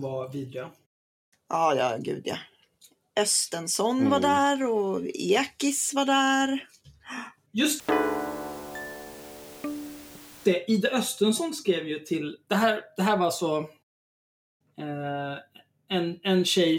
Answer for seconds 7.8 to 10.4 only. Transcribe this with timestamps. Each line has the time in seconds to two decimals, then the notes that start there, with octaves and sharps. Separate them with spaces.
7.89 D2 D3 D#4 G#4 A4 B4
8.75 A6
9.64 D4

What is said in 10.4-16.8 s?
det, Ida Östensson skrev ju till... Det här, det här var alltså eh, en, en tjej